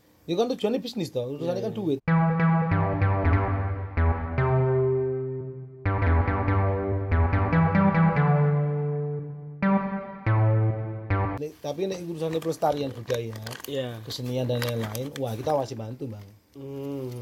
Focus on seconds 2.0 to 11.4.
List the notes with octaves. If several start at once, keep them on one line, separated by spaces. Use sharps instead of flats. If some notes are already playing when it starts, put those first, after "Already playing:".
E3
E3
G2
G2
E2
G2
E2
C3
G2
G2
E2
G2
G2
E2
G2
E3
G3
E3
D3
G3
A2
G2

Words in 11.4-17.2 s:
Nek, tapi nek urusannya pelestarian budaya, Iya. kesenian dan lain-lain, wah kita masih bantu bang. Hmm.